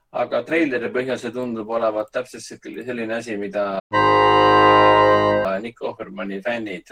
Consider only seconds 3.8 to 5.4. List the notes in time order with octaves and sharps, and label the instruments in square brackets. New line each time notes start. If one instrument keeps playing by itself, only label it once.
[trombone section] G#1 G#2 [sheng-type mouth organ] C5 A#5 B5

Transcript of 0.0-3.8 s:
aga treileri põhjal see tundub olevat täpselt selline asi, mida